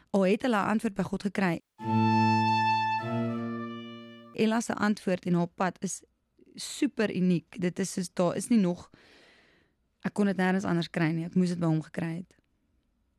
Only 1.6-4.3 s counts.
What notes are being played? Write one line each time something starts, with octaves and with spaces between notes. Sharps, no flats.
A2 A5
A#2 E5
D5
D5